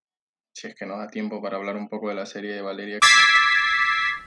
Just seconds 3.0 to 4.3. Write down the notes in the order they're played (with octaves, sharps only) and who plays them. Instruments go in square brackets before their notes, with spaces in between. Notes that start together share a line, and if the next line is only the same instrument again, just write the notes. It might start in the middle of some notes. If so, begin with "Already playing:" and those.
[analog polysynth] D6 E6 G#6 A6 B6 C7